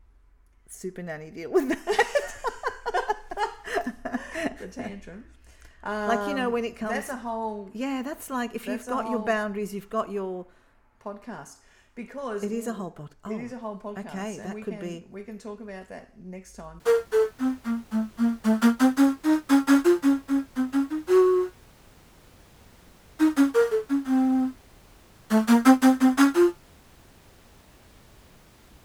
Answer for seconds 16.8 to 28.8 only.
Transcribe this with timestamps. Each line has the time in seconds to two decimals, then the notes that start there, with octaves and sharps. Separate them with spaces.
16.86 A#4
17.12 A4
17.40 C4
17.65 A#3
17.92 A3
18.18 A#3
18.44 A3
18.62 A#3
18.80 C4
18.97 C#4
19.24 D#4
19.50 C#4
19.68 C#4
19.85 F4
20.03 C#4
20.29 C#4
20.56 C4
20.73 C#4
20.90 D#4
21.08 F#4
23.20 D#4
23.37 C#4
23.54 A#4
23.71 A4
23.90 C#4
24.07 C4
25.31 A3
25.48 A#3
25.66 C4
25.82 C4
26.01 C4
26.18 C#4
26.35 F4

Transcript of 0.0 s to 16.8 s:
Super Nanny deal with that? the tantrum. Like, you know, Um, when it comes- That's a whole Yeah, that's like if That's you've got your boundaries, you've got your. podcast because It is a whole pod. Oh, it is a whole podcast. okay, that we could can, be- We can talk about that next time.